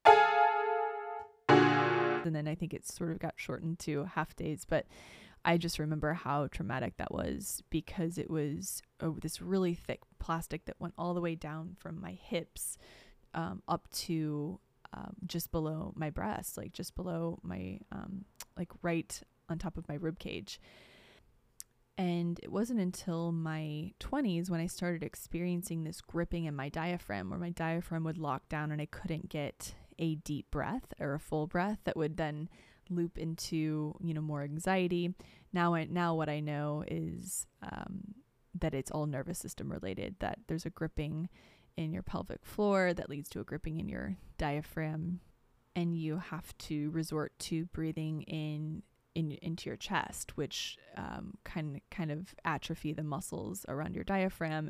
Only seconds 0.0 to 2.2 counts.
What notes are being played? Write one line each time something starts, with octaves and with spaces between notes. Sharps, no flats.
G#4 A4 F5 G#5 A5
A#2 D3 F#4 G#4